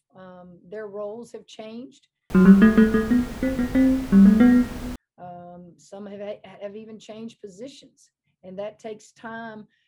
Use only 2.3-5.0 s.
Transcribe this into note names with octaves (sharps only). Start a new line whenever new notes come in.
F#3
G3
A3
A3
A3
B3
C4
B3
C4
G3
A3
B3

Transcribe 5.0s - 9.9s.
Um, some have, have even changed positions. And that takes time